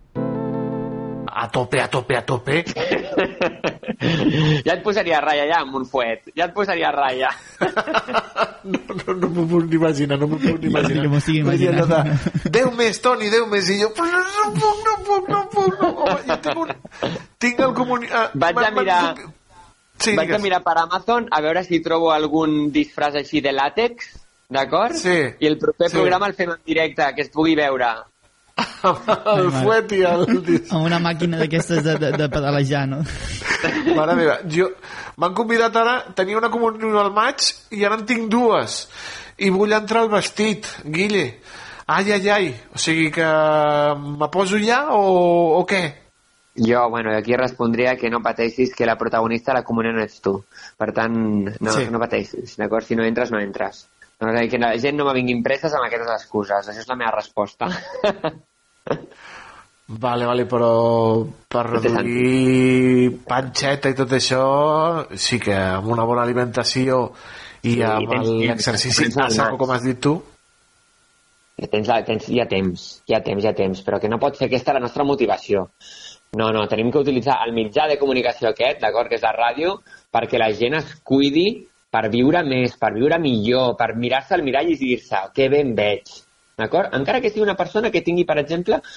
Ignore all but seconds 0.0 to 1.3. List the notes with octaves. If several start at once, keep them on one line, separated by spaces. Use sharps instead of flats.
C3 E3 A3 C4 B4
A4
A4
A4
A4